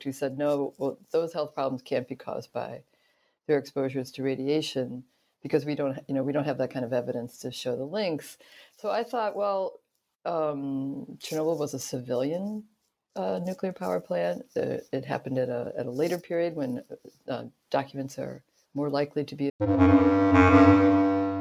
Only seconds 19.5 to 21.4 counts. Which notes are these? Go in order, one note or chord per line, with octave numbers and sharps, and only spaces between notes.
G#2
G2
F#2
G2
F#2
G2
G2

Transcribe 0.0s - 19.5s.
to said, no, well, those health problems can't be caused by their exposures to radiation because we don't, you know, we don't have that kind of evidence to show the links. So I thought, well, um, Chernobyl was a civilian uh, nuclear power plant. It happened at a, at a later period when uh, documents are more likely to be